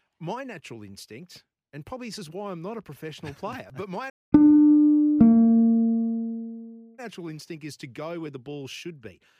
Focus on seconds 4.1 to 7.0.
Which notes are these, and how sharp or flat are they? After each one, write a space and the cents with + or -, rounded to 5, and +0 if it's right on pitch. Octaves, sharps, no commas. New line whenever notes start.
D4 +30
A#3 -35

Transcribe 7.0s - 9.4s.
natural instinct is to go where the ball should be.